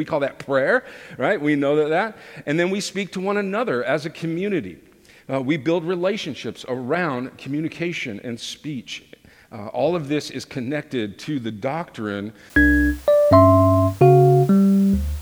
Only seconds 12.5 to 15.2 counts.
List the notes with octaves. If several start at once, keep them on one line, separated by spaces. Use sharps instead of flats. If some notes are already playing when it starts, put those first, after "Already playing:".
C2 D4 G#6
D5
G2 C#4 E5 C6
C#3 F#4 F5
G3
D2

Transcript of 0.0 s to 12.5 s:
call that prayer, right? We know that that. And then we speak to one another as a community. Uh, we build relationships around communication and speech. Uh, all of this is connected to the doctrine